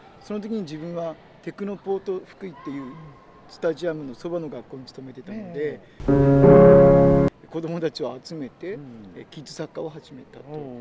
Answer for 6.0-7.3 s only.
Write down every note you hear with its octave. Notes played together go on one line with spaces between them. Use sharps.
C#3
F3 G#3 C#4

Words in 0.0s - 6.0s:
その時に自分はテクノポート福井っていうスタジアムのそばの学校に勤めてたので、